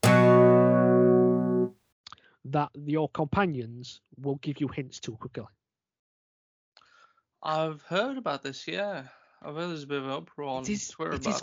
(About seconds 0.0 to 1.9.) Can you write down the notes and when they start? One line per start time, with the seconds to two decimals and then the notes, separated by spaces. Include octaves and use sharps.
0.03 B2 F#3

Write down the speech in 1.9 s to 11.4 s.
that your companions will give you hints too quickly. I've heard about this, yeah. I've heard there's a bit of an uproar on it is, Twitter it about is